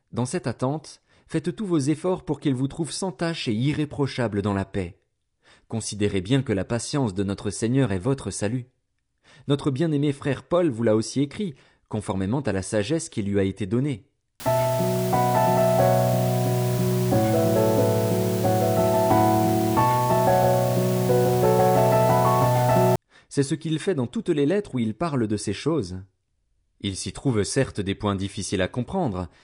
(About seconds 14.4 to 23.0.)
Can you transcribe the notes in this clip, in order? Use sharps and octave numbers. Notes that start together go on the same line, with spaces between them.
B2 E5 A5
F#3
B2 F#5 B5
E5 A5
F#3
E5 A5
B2 C#5 F#5
F#3
B2
F#3
A2 C#5 F#5
B4 E5
F#3
A4 C#5
A2 B4 E5
F#3
A2 C#5 F#5
B4 E5
F#3 E5 A5
E5 A5
A2 F#5 B5
F#3
B2 A5 C#6
F#3 E5 A5
C#5 F#5
B2 C#5 F#5
F#3
B2 F#4 B4
F#4 B4
F#3 A4 C#5
C#5 F#5
B2 E5 A5
E5 A5
F#3 F#5 B5
A5 C#6
B2 A5
F#5
E5 A5
F#3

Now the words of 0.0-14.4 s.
dans cette attente, faites tous vos efforts pour qu'il vous trouve sans tache et irréprochable dans la paix. Considérez bien que la patience de notre Seigneur est votre salut. Notre bien-aimé frère Paul vous l'a aussi écrit, conformément à la sagesse qui lui a été donnée.